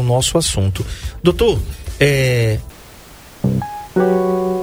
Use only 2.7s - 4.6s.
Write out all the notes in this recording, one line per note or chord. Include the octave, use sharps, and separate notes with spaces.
C2 G2
G#5
F#3 F#4 G4 B4 C#5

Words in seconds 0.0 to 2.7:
nosso assunto. Doutor, é...